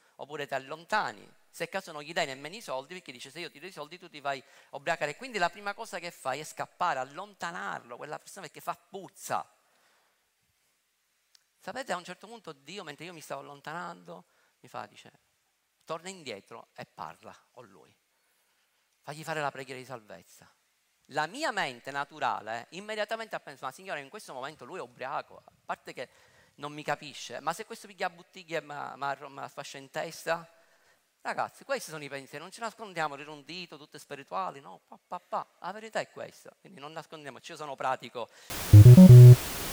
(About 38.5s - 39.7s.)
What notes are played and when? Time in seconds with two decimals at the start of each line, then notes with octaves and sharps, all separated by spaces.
38.73 G#2
38.85 B2
38.97 F#3
39.09 B2